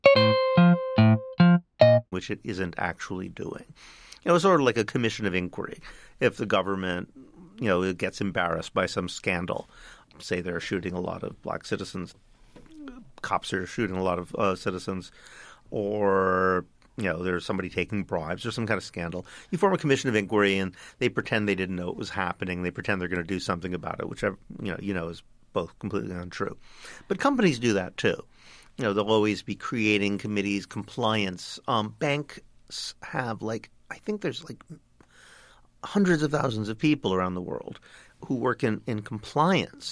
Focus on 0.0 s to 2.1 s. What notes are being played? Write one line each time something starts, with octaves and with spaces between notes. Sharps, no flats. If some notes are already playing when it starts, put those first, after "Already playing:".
C#5
A2 C5
F3
A2
F3
A#2 D#5